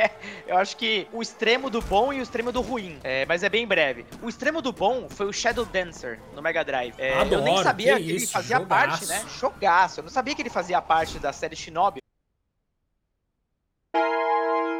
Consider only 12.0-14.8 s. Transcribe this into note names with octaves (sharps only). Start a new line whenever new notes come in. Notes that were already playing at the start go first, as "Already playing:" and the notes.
E4 A#4 G#5 C6